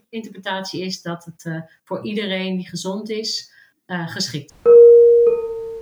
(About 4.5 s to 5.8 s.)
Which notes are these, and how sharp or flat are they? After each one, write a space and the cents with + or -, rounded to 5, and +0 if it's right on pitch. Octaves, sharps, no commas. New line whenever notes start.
A#4 +20
A#4 -45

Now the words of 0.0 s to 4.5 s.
interpretatie is dat het uh, voor iedereen die gezond is geschikt